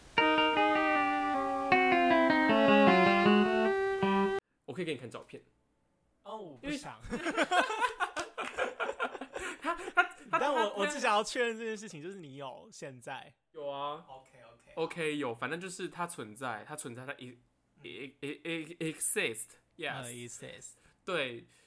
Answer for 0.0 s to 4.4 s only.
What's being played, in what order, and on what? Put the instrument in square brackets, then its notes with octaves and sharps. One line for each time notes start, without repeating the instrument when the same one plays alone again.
[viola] D#4 [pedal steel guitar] A#4
[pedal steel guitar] A#4
[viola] D#4 [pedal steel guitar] G#4
[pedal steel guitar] G4
[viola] D4
C#4
[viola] C4 [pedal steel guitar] F#4
[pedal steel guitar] F4
E4
D#4
[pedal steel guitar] A3 [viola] C#4
[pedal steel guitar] G#3
[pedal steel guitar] F#3 [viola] F4
[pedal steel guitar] G3
[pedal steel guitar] G#3 [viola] F#4
[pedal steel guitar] A3
[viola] G4
[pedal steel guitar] G3 [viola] G4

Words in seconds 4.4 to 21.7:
我可以给你看照片。哦，我因为想。但我我只想要确认这件事情，就是你有现在。有啊 OK OK。，OK 有，反正就是它存在，它存在，它 e e e exist，yes，、，Yes。对。